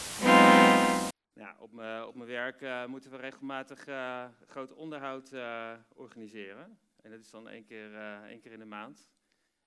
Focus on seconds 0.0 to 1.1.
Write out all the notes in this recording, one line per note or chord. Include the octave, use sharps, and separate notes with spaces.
F#3 G#3 B3 C4 D#4 F4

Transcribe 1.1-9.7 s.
op, mijn, op mijn werk uh, moeten we regelmatig uh, groot onderhoud uh, organiseren. En dat is dan één keer, één keer in de maand.